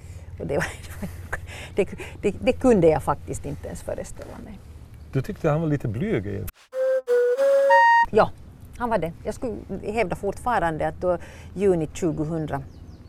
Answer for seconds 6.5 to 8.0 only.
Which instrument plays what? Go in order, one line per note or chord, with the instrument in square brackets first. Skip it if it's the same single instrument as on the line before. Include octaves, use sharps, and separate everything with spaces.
[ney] C5
B4
C#5
[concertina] A#5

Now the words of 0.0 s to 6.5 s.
Och det, det, det, det, kunde jag faktiskt inte ens föreställa mig. Du tyckte han var lite blyg egentligen?